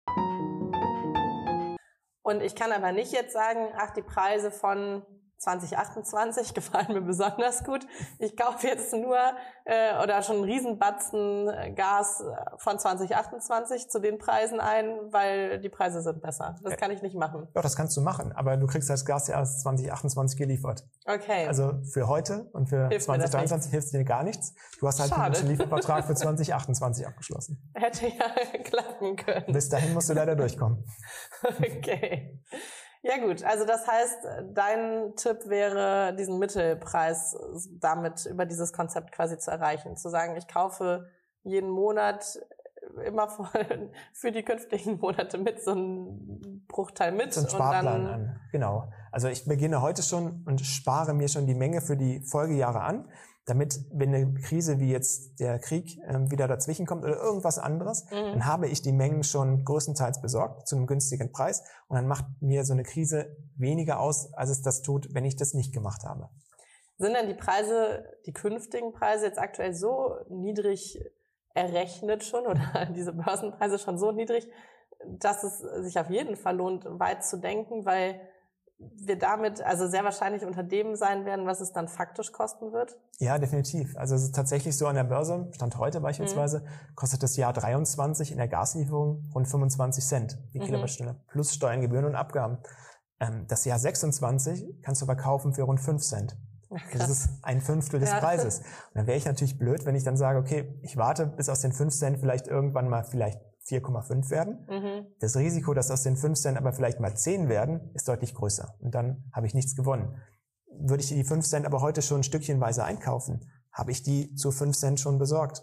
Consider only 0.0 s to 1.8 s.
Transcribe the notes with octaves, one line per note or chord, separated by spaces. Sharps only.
B5
F#3 A#5
D#3
F#3
A5
A#3 A#5
D#3
A5
A#3
F3 G#5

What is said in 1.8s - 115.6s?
Und ich kann aber nicht jetzt sagen, ach, die Preise von 2028 gefallen mir besonders gut. Ich kaufe jetzt nur äh, oder schon einen Riesenbatzen äh, Gas äh, von 2028 zu den Preisen ein, weil die Preise sind besser. Das kann ich nicht machen. Doch, das kannst du machen, aber du kriegst das Gas ja erst 2028 geliefert. Okay. Also für heute und für hilft 2023 hilft dir gar nichts. Du hast halt einen Liefervertrag für 2028 abgeschlossen. Hätte ja klappen können. Bis dahin musst du leider durchkommen. Okay. Ja gut, also das heißt, dein Tipp wäre, diesen Mittelpreis damit über dieses Konzept quasi zu erreichen. Zu sagen, ich kaufe jeden Monat immer für die künftigen Monate mit, so ein Bruchteil mit. So ein Sparplan an, genau. Also ich beginne heute schon und spare mir schon die Menge für die Folgejahre an damit, wenn eine Krise wie jetzt der Krieg ähm, wieder dazwischen kommt oder irgendwas anderes, mhm. dann habe ich die Mengen schon größtenteils besorgt zu einem günstigen Preis und dann macht mir so eine Krise weniger aus, als es das tut, wenn ich das nicht gemacht habe. Sind denn die Preise, die künftigen Preise jetzt aktuell so niedrig errechnet schon oder diese Börsenpreise schon so niedrig, dass es sich auf jeden Fall lohnt, weit zu denken, weil wir damit also sehr wahrscheinlich unter dem sein werden, was es dann faktisch kosten wird? Ja, definitiv. Also es ist tatsächlich so an der Börse, Stand heute beispielsweise, mhm. kostet das Jahr 23 in der Gaslieferung rund 25 Cent die mhm. Kilowattstunde, plus Steuern, Gebühren und Abgaben. Ähm, das Jahr 26 kannst du verkaufen für rund 5 Cent. Krass. Das ist ein Fünftel des ja. Preises. Und dann wäre ich natürlich blöd, wenn ich dann sage, okay, ich warte, bis aus den 5 Cent vielleicht irgendwann mal vielleicht 4,5 werden. Mhm. Das Risiko, dass aus den 5 Cent aber vielleicht mal 10 werden, ist deutlich größer. Und dann habe ich nichts gewonnen. Würde ich die 5 Cent aber heute schon stückchenweise einkaufen, habe ich die zu 5 Cent schon besorgt.